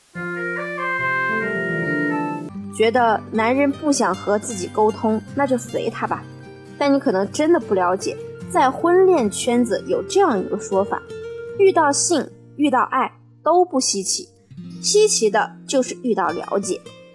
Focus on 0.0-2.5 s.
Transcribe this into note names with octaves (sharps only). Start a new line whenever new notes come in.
F3 F4
A#4
D5
C5
C3 C5
A3
G3 A#4
F3
E3
D3 A#4
A4